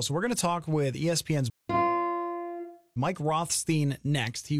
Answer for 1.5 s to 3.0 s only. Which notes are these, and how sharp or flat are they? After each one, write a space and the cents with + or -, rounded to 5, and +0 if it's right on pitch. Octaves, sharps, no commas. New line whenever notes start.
F4 -20 C#5 +25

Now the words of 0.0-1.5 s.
So we're going to talk with ESPN's